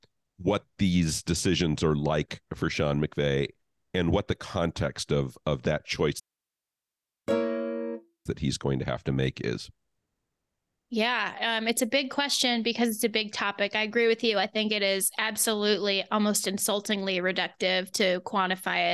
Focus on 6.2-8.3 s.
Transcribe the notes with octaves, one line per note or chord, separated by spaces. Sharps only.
A#3 E4 A#4 C#5